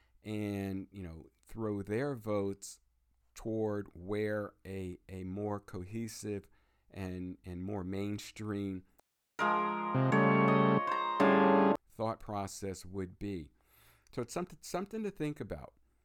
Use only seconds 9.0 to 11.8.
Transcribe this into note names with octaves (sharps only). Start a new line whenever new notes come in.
F3 G#3 A#4
C3
C#3 G3 A3 C#5
D#5
C5 A#5
A2 D3 G3 C#4 G#4 F5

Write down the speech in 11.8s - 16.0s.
thought process would be. So it's something something to think about.